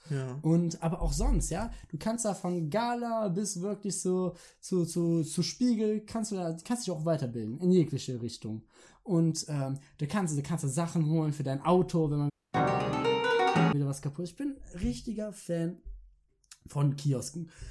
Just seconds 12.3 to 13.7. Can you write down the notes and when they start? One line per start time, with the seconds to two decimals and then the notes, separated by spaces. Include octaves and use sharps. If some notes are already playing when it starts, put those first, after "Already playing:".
12.54 D2 C3 D#3 G3 F#4
12.67 G4
12.80 G#4
12.93 A4
13.04 A#4
13.24 B4
13.30 A#4
13.39 F#4
13.47 G4
13.55 E3 A3 C#4 G#4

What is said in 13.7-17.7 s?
wieder was kaputt ist. Ich bin richtiger Fan von Kiosken.